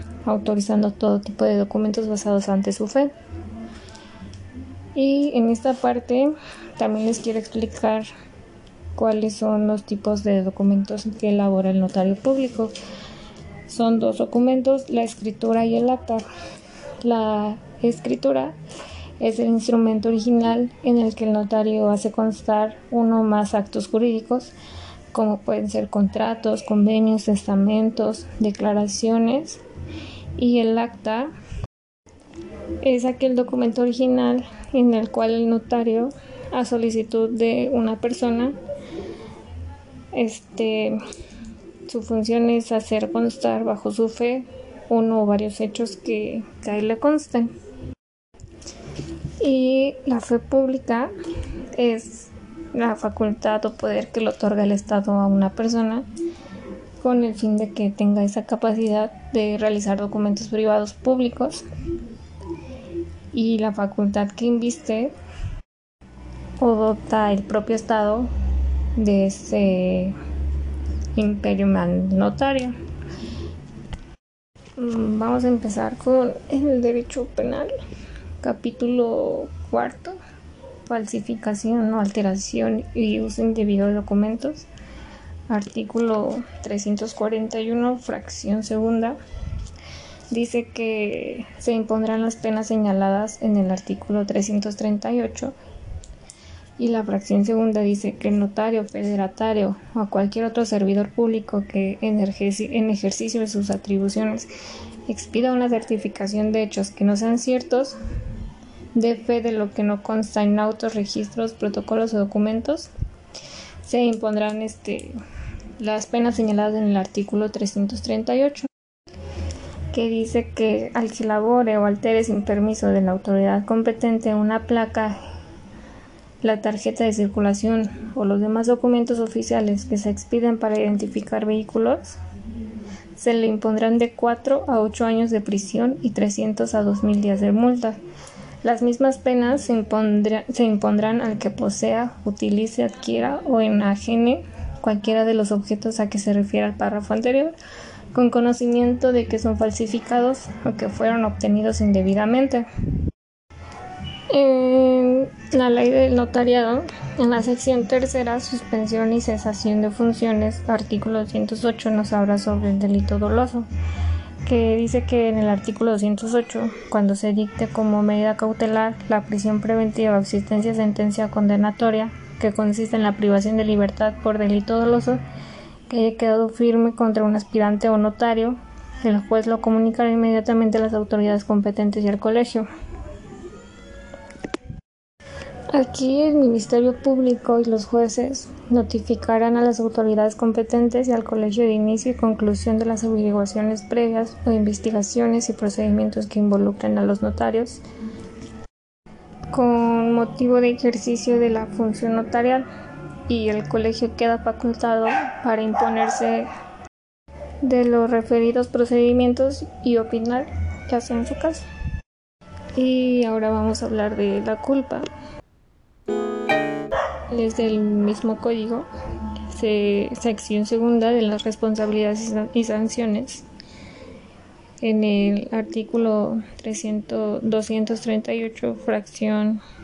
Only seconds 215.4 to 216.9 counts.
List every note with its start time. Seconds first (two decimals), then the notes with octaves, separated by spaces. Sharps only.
216.08 A3 B3 F4 G#4
216.49 D3 D#5 G5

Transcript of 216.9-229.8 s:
es del mismo código, sección segunda de las responsabilidades y sanciones. En el artículo 300, 238, fracción